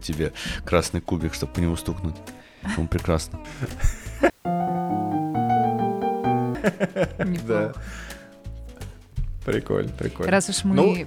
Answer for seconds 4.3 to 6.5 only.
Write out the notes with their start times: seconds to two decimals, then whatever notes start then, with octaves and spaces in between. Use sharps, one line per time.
4.45 F3 F5
4.60 F#5
4.67 F3
4.75 F#5
4.89 G#2 F#5
5.11 D#3 G5
5.34 A#2 F#5
5.49 F#5
5.56 A3
5.64 G5
5.79 G3 G5
6.01 A#3 G5
6.24 B2 G5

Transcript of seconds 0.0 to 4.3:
тебя красный кубик, чтобы по нему стукнуть. Он прекрасно.